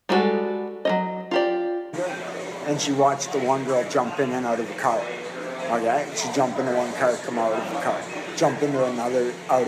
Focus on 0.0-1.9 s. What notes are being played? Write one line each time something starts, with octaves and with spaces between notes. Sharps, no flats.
G3 G#3 D4 F#4 A4
F#3 C#4 D#5
F4 G4 D5